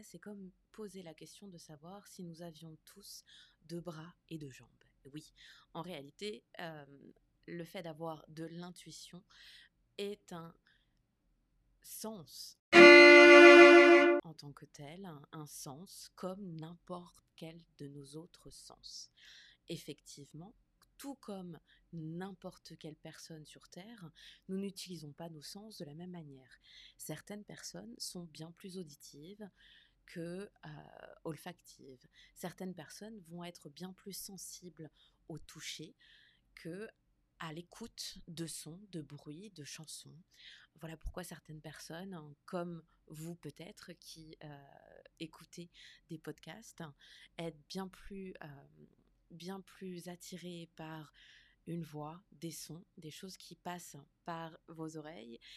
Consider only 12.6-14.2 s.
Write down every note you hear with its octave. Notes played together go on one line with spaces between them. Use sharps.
D4 F4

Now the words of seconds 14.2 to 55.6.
en tant que tel, un, sens comme n'importe quel de nos autres sens. Effectivement, tout comme n'importe quelle personne sur Terre, nous n'utilisons pas nos sens de la même manière. Certaines personnes sont bien plus auditives, que olfactives. Certaines personnes vont être bien plus sensibles au toucher que à l'écoute de sons, de bruits, de chansons. Voilà pourquoi certaines personnes, hein, comme vous peut-être, qui euh, écoutez des podcasts, êtes bien plus, euh, bien plus attirées par une voix, des sons, des choses qui passent par vos oreilles